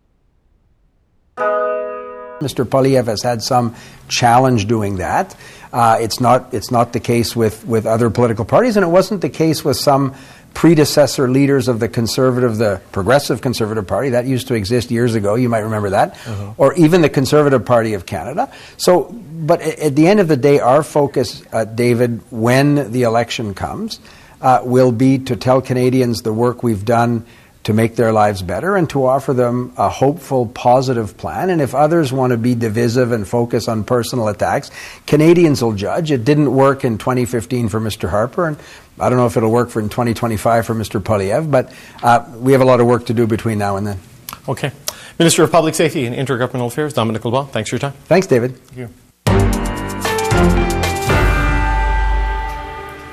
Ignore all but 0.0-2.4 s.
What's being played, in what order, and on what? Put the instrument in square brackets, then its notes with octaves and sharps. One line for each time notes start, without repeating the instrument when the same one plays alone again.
[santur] G#3 B3